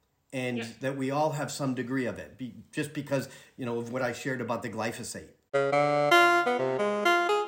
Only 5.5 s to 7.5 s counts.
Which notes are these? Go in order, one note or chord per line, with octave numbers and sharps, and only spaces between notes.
C#3
D3
F4
B3
C3
G#3
F4
G#4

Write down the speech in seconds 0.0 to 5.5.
and Yeah. that we all have some degree of it. Be, just because you know of what I shared about the glyphosate,